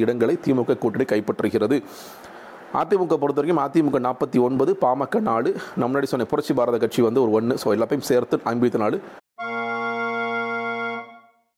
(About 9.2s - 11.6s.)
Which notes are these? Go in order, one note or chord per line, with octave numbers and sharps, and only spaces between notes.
A#2 F5 C#6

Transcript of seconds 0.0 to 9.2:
இடங்களை திமுக கூட்டணி கைப்பற்றுகிறது. அதிமுக பொறுத்த வரைக்கும் அதிமுக நாற்பத்தி ஒன்பது பாமக நாலு. முன்னாடி சொன்ன புரட்சி பாரத கட்சி வந்து ஒரு ஒன்று ஸோ எல்லாத்தையும் சேர்த்து ஐம்பத்தி நாலு.